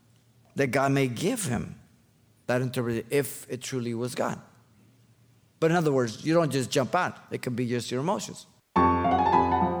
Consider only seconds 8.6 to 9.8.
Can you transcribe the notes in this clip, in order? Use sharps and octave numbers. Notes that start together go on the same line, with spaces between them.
F2 A5 C#6
F2 F5
F#5
G#5
A5
F2 G#5 B5
F#5 A5
F3